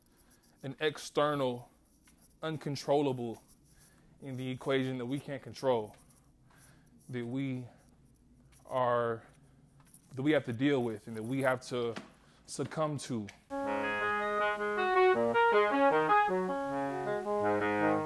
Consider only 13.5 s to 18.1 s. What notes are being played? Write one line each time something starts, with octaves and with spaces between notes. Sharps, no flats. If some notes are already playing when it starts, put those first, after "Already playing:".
Already playing: C#4
G#2
G#4
G#3
D#5
G#3
G#3
F#4
F#4
A#2
A#4
G#3
C#4
D#3
G#4
F#3
C#4
C#3
F#4
G#3
G#3
G#2
G#2
D#3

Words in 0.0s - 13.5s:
an external, uncontrollable in the equation that we can't control, that we are, that we have to deal with, and that we have to succumb to